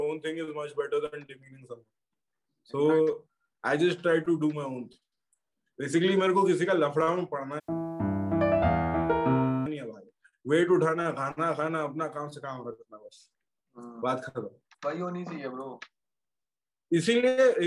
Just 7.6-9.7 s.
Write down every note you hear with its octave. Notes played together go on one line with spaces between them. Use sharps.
E3
G2
E3
D5
E5
E2 F5
E3
A#4
C3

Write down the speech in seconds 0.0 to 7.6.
own thing is much better than demeaning someone. So I just try to do my own. thing. Basically, मेरे को किसी का लफड़ा में पड़ना